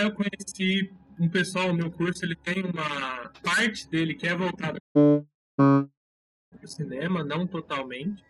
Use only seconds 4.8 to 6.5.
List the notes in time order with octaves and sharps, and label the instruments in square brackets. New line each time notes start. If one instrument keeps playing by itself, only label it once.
[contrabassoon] D3
C#3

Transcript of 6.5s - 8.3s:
para o cinema, não totalmente.